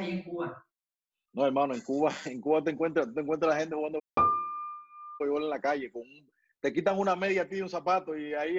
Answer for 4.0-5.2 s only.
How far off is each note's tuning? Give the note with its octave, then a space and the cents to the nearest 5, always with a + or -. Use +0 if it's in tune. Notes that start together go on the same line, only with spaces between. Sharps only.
D6 +30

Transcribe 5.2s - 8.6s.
béisbol en la calle, con te quitan una media a ti un zapato y ahí